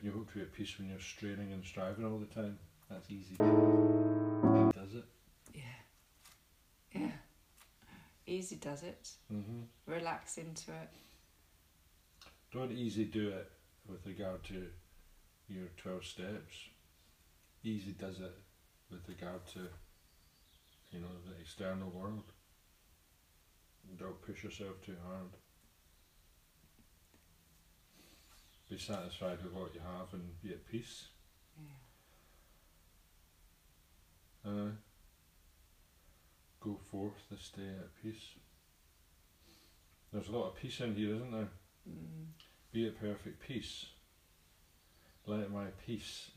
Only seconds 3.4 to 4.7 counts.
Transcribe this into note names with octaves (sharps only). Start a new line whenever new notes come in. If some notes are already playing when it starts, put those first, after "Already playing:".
Already playing: A2 G#3 D#4 A4
A2 F#3 C#4